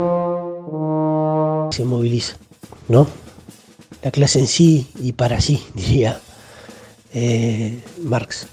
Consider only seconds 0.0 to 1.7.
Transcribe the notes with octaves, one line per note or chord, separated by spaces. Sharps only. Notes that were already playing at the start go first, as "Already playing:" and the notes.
Already playing: F3
D#3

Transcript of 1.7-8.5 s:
se moviliza, ¿no? La clase en sí y para sí, diría eh, Marx.